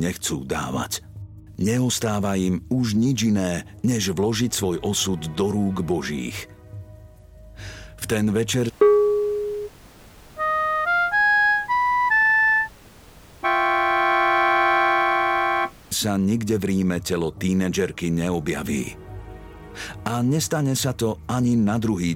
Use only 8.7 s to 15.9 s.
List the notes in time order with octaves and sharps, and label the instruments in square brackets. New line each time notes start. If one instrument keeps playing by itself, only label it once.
[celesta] G#4
[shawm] D#5
F5
G#5
B5
A5
[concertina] F4 E5 G5 C#6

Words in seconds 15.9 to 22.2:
sa nikde v Ríme telo tínedžerky neobjaví. A nestane sa to ani na druhý